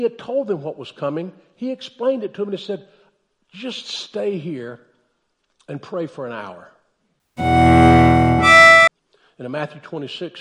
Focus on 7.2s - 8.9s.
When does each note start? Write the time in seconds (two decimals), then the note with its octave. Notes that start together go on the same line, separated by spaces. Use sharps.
7.40 E2 B2 F#5
8.42 E5 D6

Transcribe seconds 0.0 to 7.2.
had told them what was coming. He explained it to them and he said, just stay here and pray for an hour.